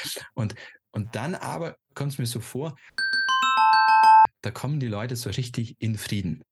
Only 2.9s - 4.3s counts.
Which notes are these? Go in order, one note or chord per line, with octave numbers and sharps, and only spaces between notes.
G6
G6
C6
E6 E7
A5
G6
A5
A5